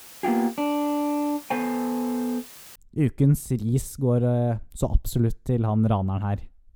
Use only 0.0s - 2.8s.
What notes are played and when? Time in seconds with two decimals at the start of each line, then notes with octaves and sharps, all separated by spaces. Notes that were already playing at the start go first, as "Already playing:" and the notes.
0.23 A#3 B3 F4 G4 G#4
0.58 D4
1.50 B3 A4 C5 G#5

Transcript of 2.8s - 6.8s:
ukens ris går uh, så absolutt til han raneren her.